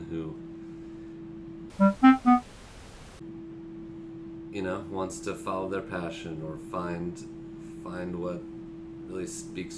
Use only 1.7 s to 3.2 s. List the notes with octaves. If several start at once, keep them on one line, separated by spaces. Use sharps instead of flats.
G3
C4
B3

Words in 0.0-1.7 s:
who